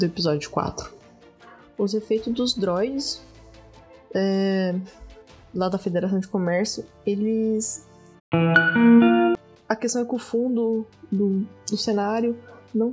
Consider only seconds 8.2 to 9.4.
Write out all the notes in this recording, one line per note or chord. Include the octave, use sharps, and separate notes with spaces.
E3
F#6
A#3
F4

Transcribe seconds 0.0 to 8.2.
episódio 4. Os efeitos dos droids é, lá da Federação de Comércio, eles